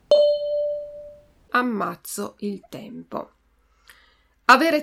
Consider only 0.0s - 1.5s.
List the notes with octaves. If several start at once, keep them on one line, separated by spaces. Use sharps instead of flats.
D5